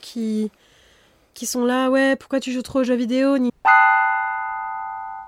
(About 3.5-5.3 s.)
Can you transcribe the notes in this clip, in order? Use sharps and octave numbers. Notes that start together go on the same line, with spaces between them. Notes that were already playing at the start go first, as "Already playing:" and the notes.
G5 A5 B5 D#6 F#6 C7